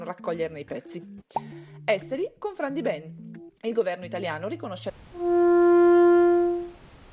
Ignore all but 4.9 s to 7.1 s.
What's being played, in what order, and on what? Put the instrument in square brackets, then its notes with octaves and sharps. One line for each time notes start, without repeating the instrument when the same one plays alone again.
[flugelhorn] F4